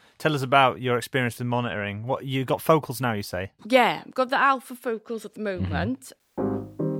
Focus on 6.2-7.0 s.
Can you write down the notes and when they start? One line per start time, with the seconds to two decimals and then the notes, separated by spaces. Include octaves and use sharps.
6.38 G#1 G#2 D#3 G3 C4
6.79 D#3 G3 C4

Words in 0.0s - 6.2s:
Tell us about your experience with monitoring. What you got focals now? You say. Yeah, I've got the alpha focals at the Mm-hmm. moment.